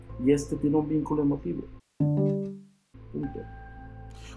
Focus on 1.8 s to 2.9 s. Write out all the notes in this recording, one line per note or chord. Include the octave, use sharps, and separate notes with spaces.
D3
G3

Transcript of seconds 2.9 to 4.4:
Punto.